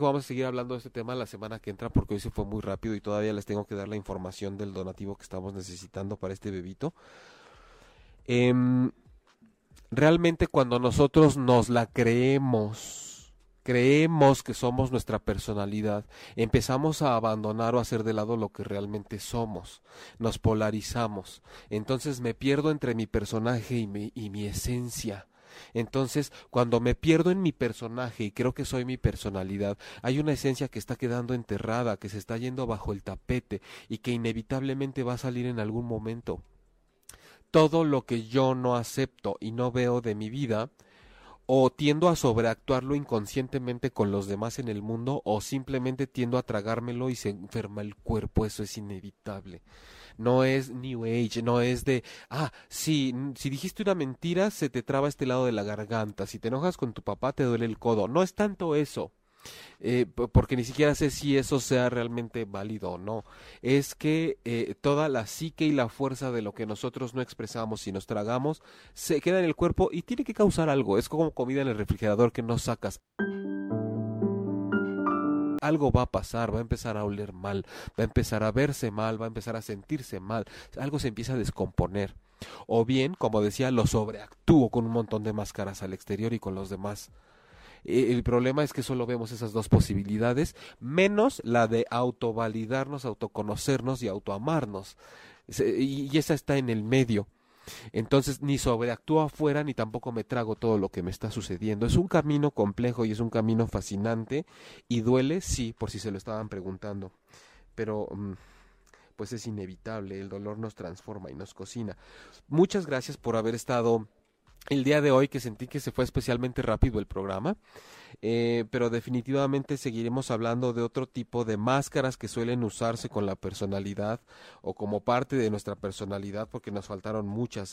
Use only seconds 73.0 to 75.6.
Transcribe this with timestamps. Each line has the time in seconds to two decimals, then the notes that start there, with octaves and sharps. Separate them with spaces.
73.19 G3 G6
73.44 D4
73.70 A2
73.95 A2
74.22 G3
74.47 D4
74.72 G3 F6
74.98 D4
75.06 D6
75.11 E6
75.24 D3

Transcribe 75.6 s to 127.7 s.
Algo va a pasar, va a empezar a oler mal, va a empezar a verse mal, va a empezar a sentirse mal. Algo se empieza a descomponer. O bien, como decía, lo sobreactúo con un montón de máscaras al exterior y con los demás eh, el problema es que solo vemos esas dos posibilidades, menos la de autovalidarnos, autoconocernos y autoamarnos. Y esa está en el medio. Entonces ni sobreactúo afuera ni tampoco me trago todo lo que me está sucediendo. Es un camino complejo y es un camino fascinante y duele, sí, por si se lo estaban preguntando. Pero mm, pues es inevitable, el dolor nos transforma y nos cocina. Muchas gracias por haber estado el día de hoy que sentí que se fue especialmente rápido el programa, eh, pero definitivamente seguiremos hablando de otro tipo de máscaras que suelen usarse con la personalidad o como parte de nuestra personalidad porque nos faltaron muchas.